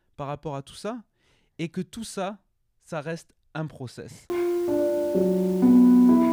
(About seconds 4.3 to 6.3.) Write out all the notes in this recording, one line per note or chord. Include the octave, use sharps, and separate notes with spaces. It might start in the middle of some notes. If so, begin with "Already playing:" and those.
Already playing: F4
D4
F#3
B3
E4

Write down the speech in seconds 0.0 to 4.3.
par rapport à tout ça, et que tout ça, ça reste un process.